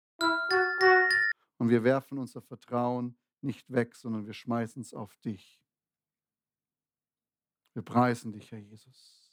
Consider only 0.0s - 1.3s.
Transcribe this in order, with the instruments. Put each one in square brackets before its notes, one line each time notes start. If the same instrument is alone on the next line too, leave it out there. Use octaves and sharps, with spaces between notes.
[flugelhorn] E4 [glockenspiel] F6
[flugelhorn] F#4 [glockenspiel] A6
[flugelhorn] F#4 [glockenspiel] A#6
[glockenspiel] A6